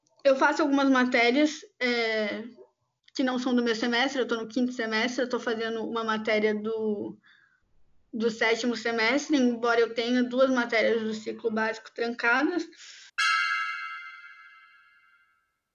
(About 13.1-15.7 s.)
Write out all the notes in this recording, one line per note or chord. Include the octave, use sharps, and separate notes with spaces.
E6 F6 G6 G#6 C7 C#7